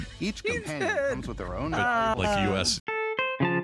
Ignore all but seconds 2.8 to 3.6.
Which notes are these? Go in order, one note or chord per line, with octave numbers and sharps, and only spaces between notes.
A4
C5
C#3 F3 A5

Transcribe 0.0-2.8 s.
Each companion comes with their own uh, like U.S.